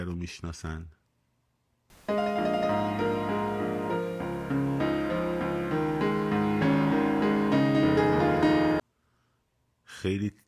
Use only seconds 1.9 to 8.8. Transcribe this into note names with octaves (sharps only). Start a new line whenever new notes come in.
G#3 D#5
F5
D#5
A#1 F5
D#5
F5
D#5
G#2
A#1 A#4
G#3
A#1
F3 A#4
C#2
C#3
C#2 D#4
F3
C#2
D#3
G#3
G#2
G#1 C#4
D#3
G#3
C#3 D#4
D#4
F1
G#4
D#2
F4
F1 D#4